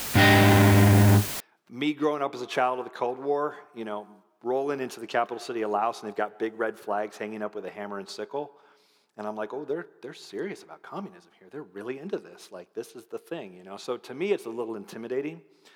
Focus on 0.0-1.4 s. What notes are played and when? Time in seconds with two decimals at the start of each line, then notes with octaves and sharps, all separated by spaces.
0.15 G#2 D4 G4 D#5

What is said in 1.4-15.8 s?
Me growing up as a child of the Cold War, you know, rolling into the capital city of Laos, and they've got big red flags hanging up with a hammer and sickle. And I'm like, oh, they're, they're serious about communism here. They're really into this. Like, this is the thing, you know? So to me, it's a little intimidating.